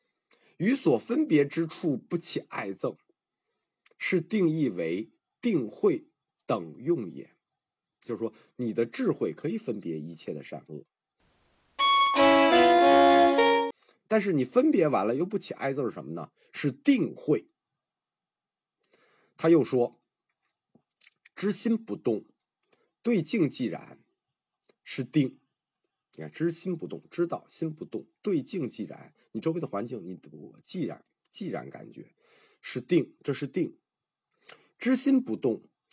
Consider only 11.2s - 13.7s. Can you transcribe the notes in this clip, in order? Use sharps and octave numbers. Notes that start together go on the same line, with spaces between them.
C#6
C#4 E4
B3 F4
C#4
A#4